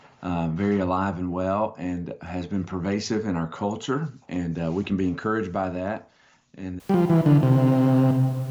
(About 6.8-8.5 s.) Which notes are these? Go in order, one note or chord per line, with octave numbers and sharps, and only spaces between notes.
G3
F3
E3
D3
C3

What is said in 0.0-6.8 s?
uh, very alive and well and has been pervasive in our culture. And uh, we can be encouraged by that. And